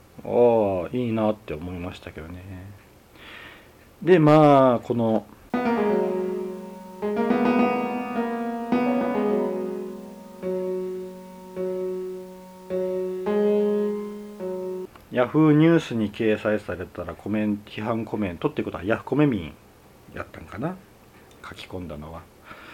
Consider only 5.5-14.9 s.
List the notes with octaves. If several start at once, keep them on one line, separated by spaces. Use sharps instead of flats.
B3
A#3
G#3
F#3
G#3
A#3
B3
B3
B3
A#3
B3
C#4
B3
G#3
F#3
F#3
F#3
F#3
G#3
F#3